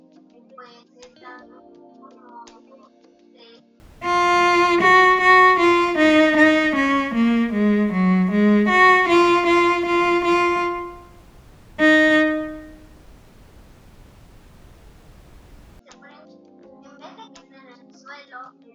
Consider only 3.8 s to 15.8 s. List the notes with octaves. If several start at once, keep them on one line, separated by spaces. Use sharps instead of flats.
F4
F#4
F#4
F4
D#4
D#4
C#4
A#3
G#3
F#3
G#3
F#4
F4
F4
F4
F4
D#4